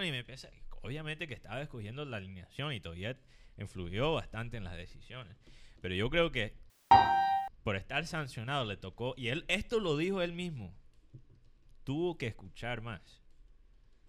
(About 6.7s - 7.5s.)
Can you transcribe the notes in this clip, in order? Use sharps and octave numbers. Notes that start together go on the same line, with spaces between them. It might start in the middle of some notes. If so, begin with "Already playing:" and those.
G5 A#5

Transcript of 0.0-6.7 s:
Y me empieza, obviamente que estaba escogiendo la alineación y todavía influyó bastante en las decisiones. Pero yo creo que